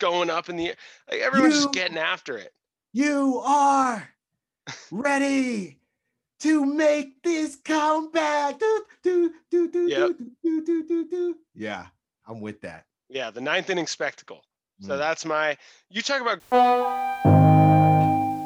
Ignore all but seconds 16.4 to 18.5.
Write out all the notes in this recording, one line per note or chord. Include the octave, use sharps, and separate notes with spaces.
B3
G5
G#1 D#3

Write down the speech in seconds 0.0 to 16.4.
going up in the air. Like everyone's You- just getting after it. You are ready to make this comeback. Do, do, do, do, Yep. do, do, do, do, do. Yeah, I'm with that. Yeah, the ninth inning spectacle. So Mm. that's my. You talk about